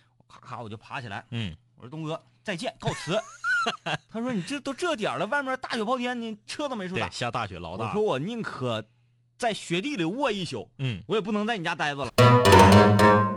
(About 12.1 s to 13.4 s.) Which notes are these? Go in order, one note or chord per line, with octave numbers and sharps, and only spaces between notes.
B2
G2
F#2
G2
G#2
G#2